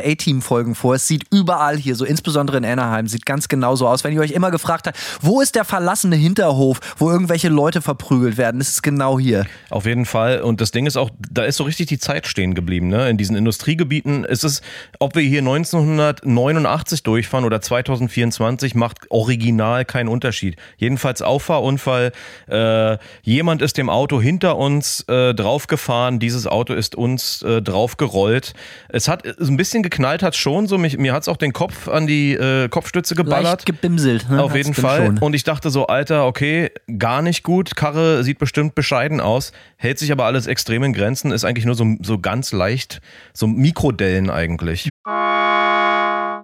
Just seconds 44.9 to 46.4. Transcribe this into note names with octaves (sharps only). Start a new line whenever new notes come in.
G#3 F4 C#6